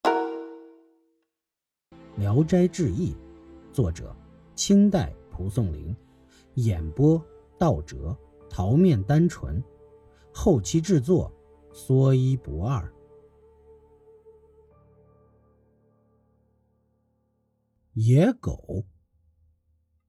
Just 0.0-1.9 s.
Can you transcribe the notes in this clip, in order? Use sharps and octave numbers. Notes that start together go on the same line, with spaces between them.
E4 F#4 A#4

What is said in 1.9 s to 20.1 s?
《聊斋志异》，作者清代蒲松龄，演播道哲、桃面单纯，后期制作说一不二。野狗，